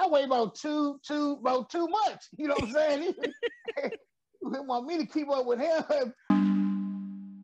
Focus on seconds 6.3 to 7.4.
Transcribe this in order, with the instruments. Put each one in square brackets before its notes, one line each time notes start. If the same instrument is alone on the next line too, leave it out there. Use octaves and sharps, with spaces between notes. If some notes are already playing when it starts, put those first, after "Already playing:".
Already playing: [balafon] G3 B3 D4